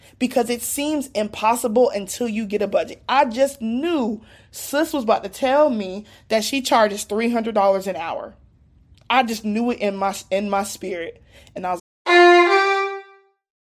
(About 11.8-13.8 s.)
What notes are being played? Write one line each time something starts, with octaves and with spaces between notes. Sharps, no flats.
F4
G4